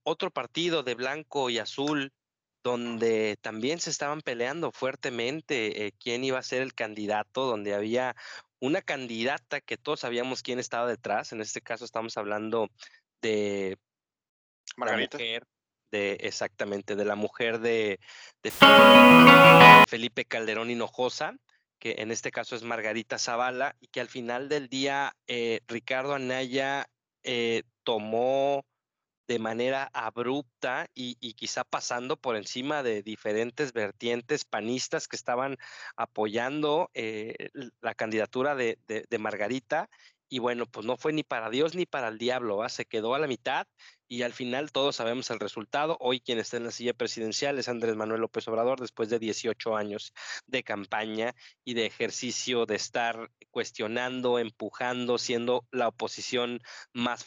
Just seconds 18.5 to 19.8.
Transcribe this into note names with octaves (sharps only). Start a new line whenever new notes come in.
G#3 C#4 C#5
B3
B3
E3
B4
B3 C#4 C#5
E3
G#3 B3 B4